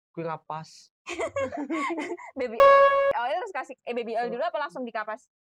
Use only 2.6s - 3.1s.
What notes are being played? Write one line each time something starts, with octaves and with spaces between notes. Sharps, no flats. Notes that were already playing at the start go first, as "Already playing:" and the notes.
Already playing: C#5